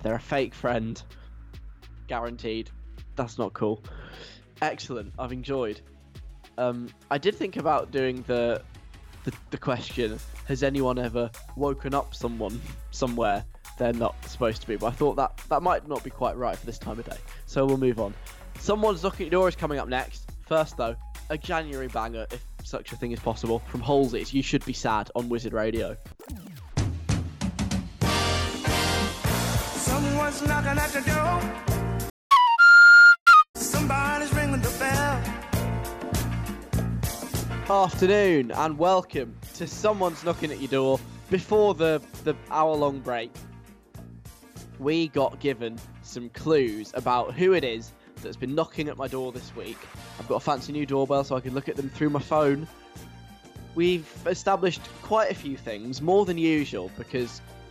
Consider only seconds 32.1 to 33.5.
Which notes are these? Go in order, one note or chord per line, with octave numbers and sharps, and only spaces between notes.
C#6
B5
A#5
F6
F6
D#6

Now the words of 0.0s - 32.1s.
They're a fake friend. Guaranteed. That's not cool. Excellent. I've enjoyed. Um, I did think about doing the, the the question: Has anyone ever woken up someone somewhere they're not supposed to be? But I thought that that might not be quite right for this time of day. So we'll move on. Someone's knocking at your door is coming up next. First, though, a January banger, if such a thing is possible, from Halsey's You Should Be Sad on Wizard Radio. Someone's knocking at the door.